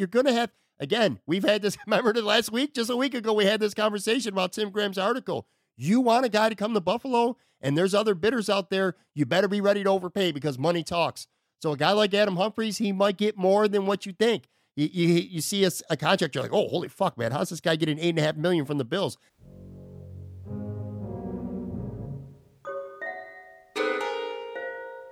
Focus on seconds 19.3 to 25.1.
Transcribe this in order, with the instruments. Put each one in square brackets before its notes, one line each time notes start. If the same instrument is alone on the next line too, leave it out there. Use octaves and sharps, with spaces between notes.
[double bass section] F#1
G#2 C3 G#3
B1 F2 F#3 G3 A#3 B3
G#1 F2 A#2 C#3 G3 A#3
[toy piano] G4 C#5 D#6
E5 F#5
[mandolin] B3 C4 D#4 [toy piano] G#4 A4 C5
[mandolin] A#4 [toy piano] G#5
[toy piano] C5 F5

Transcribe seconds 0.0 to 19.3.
You're going to have again. We've had this. Remember last week, just a week ago, we had this conversation about Tim Graham's article. You want a guy to come to Buffalo, and there's other bidders out there. You better be ready to overpay because money talks. So a guy like Adam Humphries, he might get more than what you think. You, you, you see a, a contract, you're like, oh, holy fuck, man, how's this guy getting eight and a half million from the Bills?